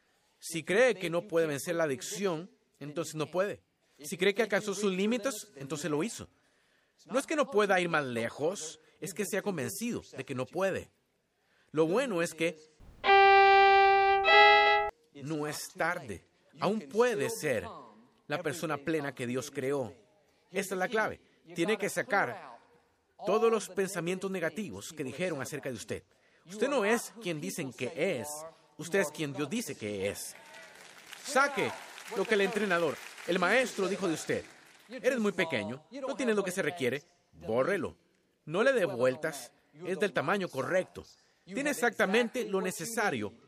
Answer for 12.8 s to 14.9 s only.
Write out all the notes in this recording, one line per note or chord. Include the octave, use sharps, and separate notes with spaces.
G4
G#4 E5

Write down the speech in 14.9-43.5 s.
no es tarde. Aún puede ser la persona plena que Dios creó. Esta es la clave. Tiene que sacar todos los pensamientos negativos que dijeron acerca de usted. Usted no es quien dicen que es, usted es quien Dios dice que es. Saque lo que el entrenador, el maestro dijo de usted. Eres muy pequeño, no tienes lo que se requiere, bórrelo. No le dé vueltas, es del tamaño correcto. Tiene exactamente lo necesario